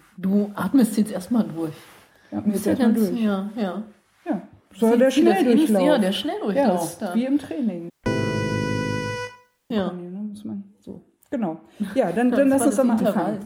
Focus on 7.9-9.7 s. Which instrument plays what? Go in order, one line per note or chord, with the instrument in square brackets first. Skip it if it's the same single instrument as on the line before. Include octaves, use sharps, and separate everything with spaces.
[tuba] G#1 [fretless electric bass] A2 C3 [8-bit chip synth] B4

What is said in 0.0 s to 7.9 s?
du atmest jetzt erstmal durch. Ja, mir ist ja ganz, durch. Ja, ja. Ja, soll der Schnelldurchlauf. Ja, der Schnelldurchlauf. Ja, wie im Training.